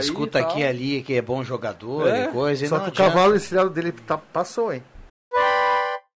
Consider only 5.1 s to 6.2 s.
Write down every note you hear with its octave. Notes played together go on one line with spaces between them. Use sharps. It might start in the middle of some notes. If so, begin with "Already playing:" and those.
B4 D5 G5 B5 C6